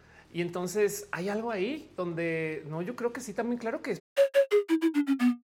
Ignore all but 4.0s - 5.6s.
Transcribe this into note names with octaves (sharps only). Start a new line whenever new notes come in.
C#5
C#5
G#4
E4
E4
D4
C#4
B3